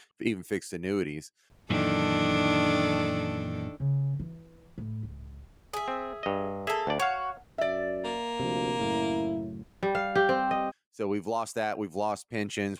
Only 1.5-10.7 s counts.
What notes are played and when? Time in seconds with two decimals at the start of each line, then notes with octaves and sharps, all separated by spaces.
1.70 F#2 A#2 D#3 E3 D4 A4
3.80 C#3
4.20 E3
4.78 A2
5.03 C#2
5.73 G#4 E5
5.88 C4
6.23 G2 D#5
6.67 A#3 G#4 A4 E5
6.87 D2 D5
7.00 F#4 C#5 F5
7.58 F#2 D5 E5
8.04 A#3
8.40 D2 C3 F3
8.79 F#2 A2 C#3 E4
9.83 G3
9.95 F5
10.15 G4
10.29 C4
10.51 D#5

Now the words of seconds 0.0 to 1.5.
even fixed annuities.